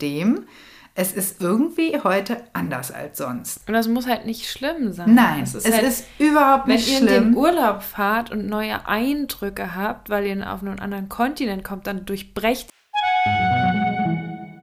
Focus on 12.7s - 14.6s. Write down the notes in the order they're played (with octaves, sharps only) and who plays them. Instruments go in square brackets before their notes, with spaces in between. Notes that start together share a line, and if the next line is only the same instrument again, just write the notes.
[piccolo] G#5
F#5
[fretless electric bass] G#2
F#2
B2
F#3
G#3
G#3
G#3
E3